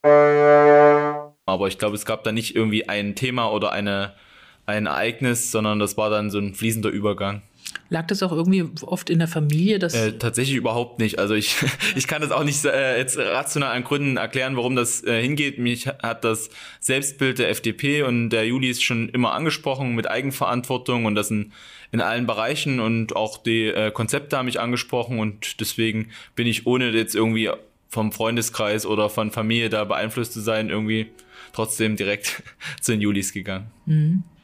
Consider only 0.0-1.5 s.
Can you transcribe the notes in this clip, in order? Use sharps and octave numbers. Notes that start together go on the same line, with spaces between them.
D3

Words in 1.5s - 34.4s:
Aber ich glaube, es gab da nicht irgendwie ein Thema oder eine, ein Ereignis, sondern das war dann so ein fließender Übergang. Lag das auch irgendwie oft in der Familie? Dass äh, tatsächlich überhaupt nicht. Also ich, ich kann das auch nicht äh, jetzt rational an Gründen erklären, warum das äh, hingeht. Mich hat das Selbstbild der FDP und der Juli ist schon immer angesprochen mit Eigenverantwortung und das in, in allen Bereichen und auch die äh, Konzepte haben mich angesprochen und deswegen bin ich ohne jetzt irgendwie vom Freundeskreis oder von Familie da beeinflusst zu sein, irgendwie trotzdem direkt zu den Julis gegangen. Mhm.